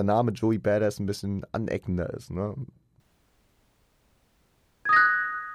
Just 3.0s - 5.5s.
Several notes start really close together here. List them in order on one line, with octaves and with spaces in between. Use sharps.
G#6 D#6 A#6 F#6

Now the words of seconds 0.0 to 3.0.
Name Joey Badass ein bisschen aneckender ist, ne?